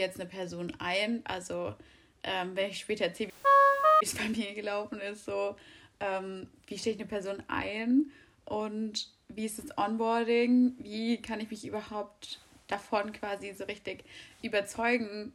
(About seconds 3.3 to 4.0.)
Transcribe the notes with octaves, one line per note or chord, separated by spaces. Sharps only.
C#5
D#5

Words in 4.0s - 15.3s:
wie es bei mir gelaufen ist, so, ähm, wie stelle ich eine Person ein? Und wie ist das Onboarding? Wie kann ich mich überhaupt davon quasi so richtig überzeugen,